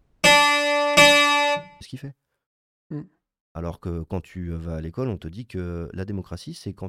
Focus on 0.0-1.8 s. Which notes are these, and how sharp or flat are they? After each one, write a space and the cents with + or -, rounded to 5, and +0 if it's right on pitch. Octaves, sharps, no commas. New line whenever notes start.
D4 -15
D4 -20